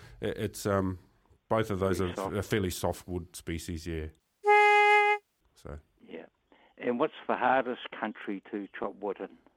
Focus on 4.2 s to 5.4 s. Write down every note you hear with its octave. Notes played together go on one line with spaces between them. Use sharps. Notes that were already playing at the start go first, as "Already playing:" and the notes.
G#4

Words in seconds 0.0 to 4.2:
it, it's um, both of those are soft. a fairly softwood species, yeah.